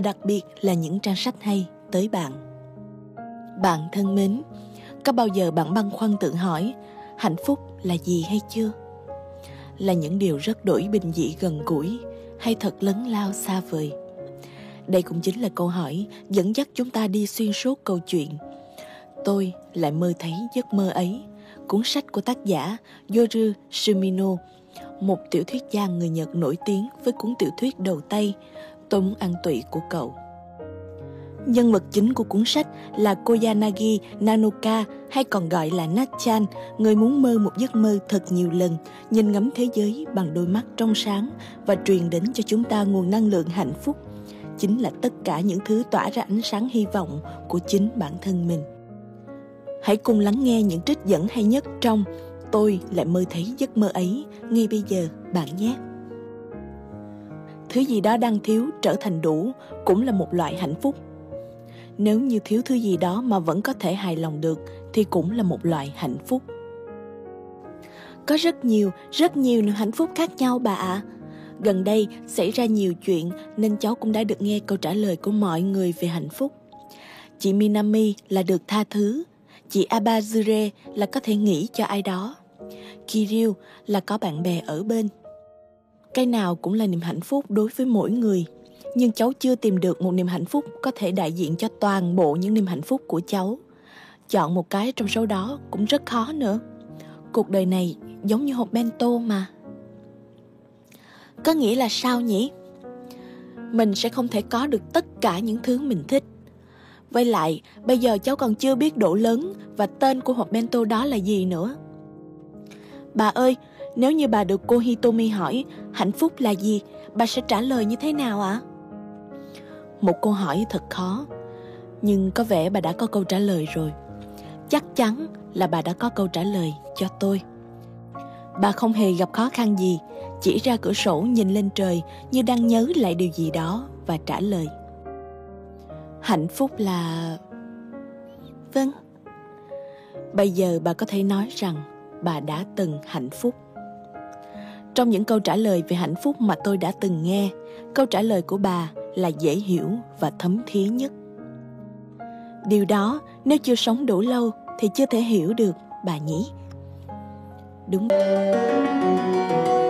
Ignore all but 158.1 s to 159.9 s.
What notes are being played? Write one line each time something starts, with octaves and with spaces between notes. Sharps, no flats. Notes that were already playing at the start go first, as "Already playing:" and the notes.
Already playing: G3 D4
G4
G4
A#3 F#4
B3 C#4
B3 C#4
F#3 F#4
F#3 B3
A#4
E3 B3
F#4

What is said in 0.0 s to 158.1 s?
đặc biệt là những trang sách hay tới bạn. Bạn thân mến, có bao giờ bạn băn khoăn tự hỏi hạnh phúc là gì hay chưa? Là những điều rất đổi bình dị gần gũi hay thật lớn lao xa vời? Đây cũng chính là câu hỏi dẫn dắt chúng ta đi xuyên suốt câu chuyện. Tôi lại mơ thấy giấc mơ ấy, cuốn sách của tác giả Yoru Sumino, một tiểu thuyết gia người Nhật nổi tiếng với cuốn tiểu thuyết đầu tay Tôi muốn ăn tụy của cậu. Nhân vật chính của cuốn sách là Koyanagi Nanoka hay còn gọi là Natchan, người muốn mơ một giấc mơ thật nhiều lần, nhìn ngắm thế giới bằng đôi mắt trong sáng và truyền đến cho chúng ta nguồn năng lượng hạnh phúc. Chính là tất cả những thứ tỏa ra ánh sáng hy vọng của chính bản thân mình hãy cùng lắng nghe những trích dẫn hay nhất trong tôi lại mơ thấy giấc mơ ấy ngay bây giờ bạn nhé. Thứ gì đó đang thiếu trở thành đủ cũng là một loại hạnh phúc. Nếu như thiếu thứ gì đó mà vẫn có thể hài lòng được thì cũng là một loại hạnh phúc. Có rất nhiều rất nhiều niềm hạnh phúc khác nhau bà ạ. À Gần đây xảy ra nhiều chuyện nên cháu cũng đã được nghe câu trả lời của mọi người về hạnh phúc. Chị Minami là được tha thứ, chị Abazure là có thể nghĩ cho ai đó. Kirill là có bạn bè ở bên. Cái nào cũng là niềm hạnh phúc đối với mỗi người, nhưng cháu chưa tìm được một niềm hạnh phúc có thể đại diện cho toàn bộ những niềm hạnh phúc của cháu. Chọn một cái trong số đó cũng rất khó nữa. Cuộc đời này giống như hộp bento mà có nghĩa là sao nhỉ mình sẽ không thể có được tất cả những thứ mình thích với lại bây giờ cháu còn chưa biết độ lớn và tên của hộp bento đó là gì nữa bà ơi nếu như bà được cô hitomi hỏi hạnh phúc là gì bà sẽ trả lời như thế nào ạ à? một câu hỏi thật khó nhưng có vẻ bà đã có câu trả lời rồi chắc chắn là bà đã có câu trả lời cho tôi Bà không hề gặp khó khăn gì, chỉ ra cửa sổ nhìn lên trời như đang nhớ lại điều gì đó và trả lời. Hạnh phúc là... Vâng. Bây giờ bà có thể nói rằng bà đã từng hạnh phúc. Trong những câu trả lời về hạnh phúc mà tôi đã từng nghe, câu trả lời của bà là dễ hiểu và thấm thía nhất. Điều đó nếu chưa sống đủ lâu thì chưa thể hiểu được bà nhỉ? Đúng